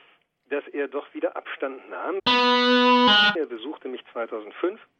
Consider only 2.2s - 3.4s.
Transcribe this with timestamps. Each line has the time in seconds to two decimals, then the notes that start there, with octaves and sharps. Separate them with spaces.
2.27 B3
3.07 G#3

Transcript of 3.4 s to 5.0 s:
Er besuchte mich 2005